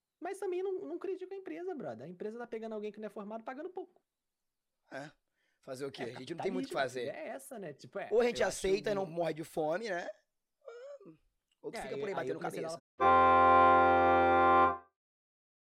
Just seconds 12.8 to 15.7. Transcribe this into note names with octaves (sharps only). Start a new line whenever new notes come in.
F2 F4 G4 C5 D6